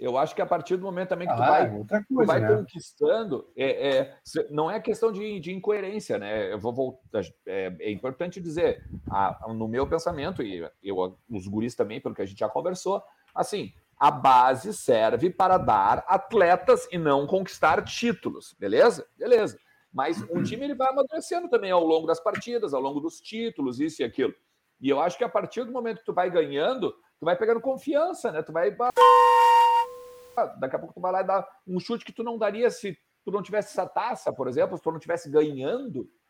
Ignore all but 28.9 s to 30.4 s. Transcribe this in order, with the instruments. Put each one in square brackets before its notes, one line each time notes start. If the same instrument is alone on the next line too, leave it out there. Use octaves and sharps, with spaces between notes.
[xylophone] B4 C6 [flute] A#5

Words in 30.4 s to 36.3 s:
daqui a pouco tu vai lá e dar um chute que tu não daria se tu não tivesse essa taça, por exemplo, se tu não tivesse ganhando,